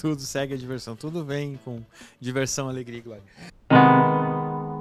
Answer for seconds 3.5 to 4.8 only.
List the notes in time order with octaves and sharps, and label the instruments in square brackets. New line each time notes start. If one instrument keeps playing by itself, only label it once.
[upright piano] C3 [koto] D#3 G#3 B3